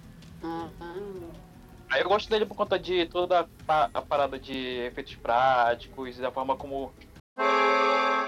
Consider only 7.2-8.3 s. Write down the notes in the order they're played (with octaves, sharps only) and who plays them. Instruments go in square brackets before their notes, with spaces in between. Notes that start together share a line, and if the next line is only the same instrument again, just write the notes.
[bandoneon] A3 C4 C5 [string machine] G#4 C#5 D6